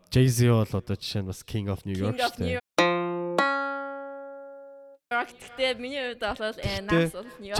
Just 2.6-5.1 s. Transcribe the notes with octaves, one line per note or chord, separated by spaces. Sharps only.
F3
C#4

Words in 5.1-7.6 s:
York гэхдээ миний хувьд бол э Nas бол New York.